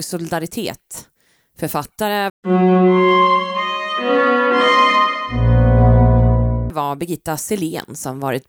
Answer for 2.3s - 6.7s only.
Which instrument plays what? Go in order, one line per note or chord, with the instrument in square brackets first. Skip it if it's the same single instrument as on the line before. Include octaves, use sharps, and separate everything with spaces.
[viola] F#3
C#5 C6
D#5
B3 C#4
D#5 C6
[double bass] A#1 B3